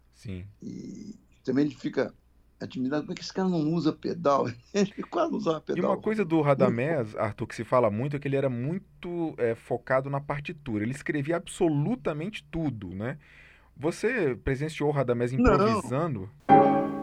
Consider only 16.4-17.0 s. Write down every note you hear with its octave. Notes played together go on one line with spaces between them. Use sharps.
D#3 G#3 C#4 G4 C#5 G5